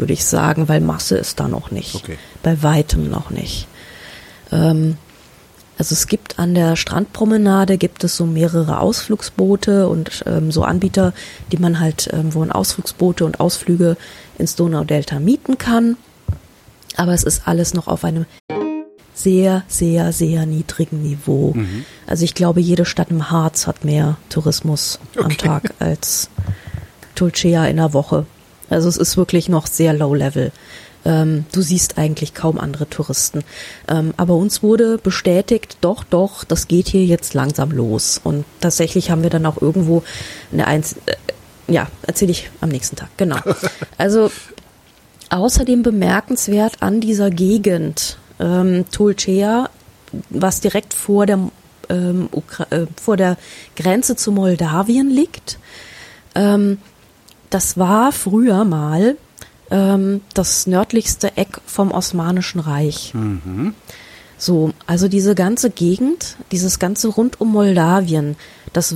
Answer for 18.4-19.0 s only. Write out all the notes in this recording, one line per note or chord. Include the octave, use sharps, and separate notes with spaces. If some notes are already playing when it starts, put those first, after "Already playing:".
D#3
G#3
D#4